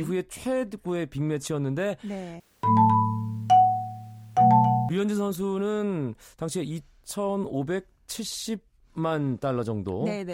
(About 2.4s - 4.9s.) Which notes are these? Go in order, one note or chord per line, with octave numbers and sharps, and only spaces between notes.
A2 F#3 A3 B5
A5
B5
F#5
B2 F#3 A3 F#5
A5
F#5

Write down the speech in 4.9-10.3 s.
류현진 선수는 당시에 2,570 만 달러 정도 네네.